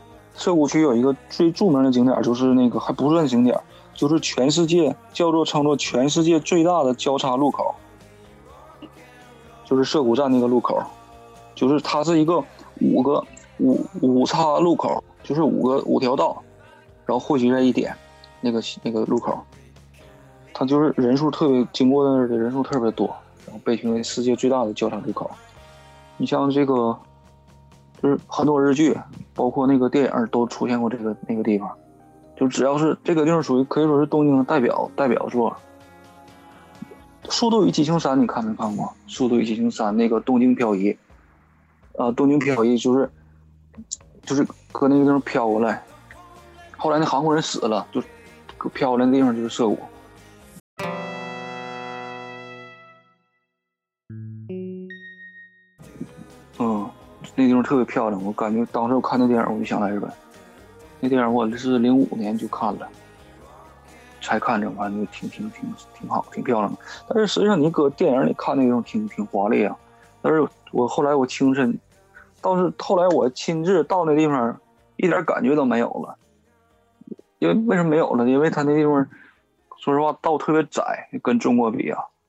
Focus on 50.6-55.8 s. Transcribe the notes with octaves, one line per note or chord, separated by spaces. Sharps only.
B2 F3 G3 E5
A2
F#3
A#6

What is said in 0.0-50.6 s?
涩谷区有一个最著名的景点，就是那个还不算景点，就是全世界叫做称作全世界最大的交叉路口，就是涩谷站那个路口，就是它是一个五个。五五岔路口就是五个五条道，然后汇聚在一点，那个那个路口，它就是人数特别经过那儿的人数特别多，然后被评为世界最大的交叉路口。你像这个，就是很多日剧，包括那个电影都出现过这个那个地方，就只要是这个地方属于可以说是东京的代表代表作。《速度与激情三》你看没看过？《速度与激情三》那个东京漂移，啊，东京漂移就是就是搁那个地方飘过来，后来那韩国人死了，就搁飘过来那地方就是涩谷。